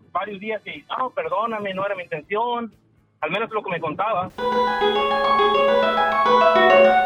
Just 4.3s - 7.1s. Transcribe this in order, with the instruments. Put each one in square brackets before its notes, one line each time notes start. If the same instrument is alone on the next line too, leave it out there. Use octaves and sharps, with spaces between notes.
[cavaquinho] B4
B4
G#5
G#4
C#5
G#5
C#6
G#4
C#5
B4
E5
G#5
C#6
B4
E5
F#4
C#5
F#5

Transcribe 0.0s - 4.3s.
varios días, y, no, perdóname, no era mi intención. Al menos lo que me contaba.